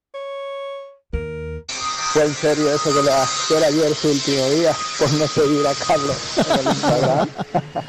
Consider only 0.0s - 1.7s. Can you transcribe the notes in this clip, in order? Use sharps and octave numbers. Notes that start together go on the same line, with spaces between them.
C#5
D#2 A#4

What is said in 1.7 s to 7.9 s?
Fue en serio eso que, la, que era ayer su último día por no seguir a Carlos en el Instagram.